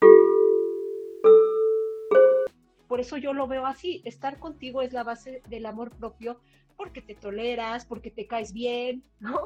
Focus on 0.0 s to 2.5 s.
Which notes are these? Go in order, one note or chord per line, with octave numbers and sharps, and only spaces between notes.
F4 G4 A4
A4 E6
G#4 C5